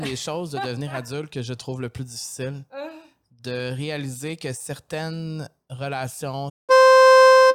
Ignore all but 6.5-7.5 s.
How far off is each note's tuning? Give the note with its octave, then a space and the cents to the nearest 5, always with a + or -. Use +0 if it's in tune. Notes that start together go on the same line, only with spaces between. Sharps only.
C5 -5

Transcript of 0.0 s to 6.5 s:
des choses de devenir adulte que je trouve le plus difficile. De réaliser que certaines relations,